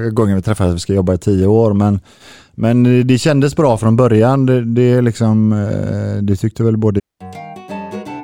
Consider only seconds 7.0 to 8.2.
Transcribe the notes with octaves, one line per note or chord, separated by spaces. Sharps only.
F#2
D#3 F5 G5
F#4
F2 G3 C#4 D#5 A5
G#3 F#4 G#4 A#4 B4
D2 C3 D4 E4 F#5 A5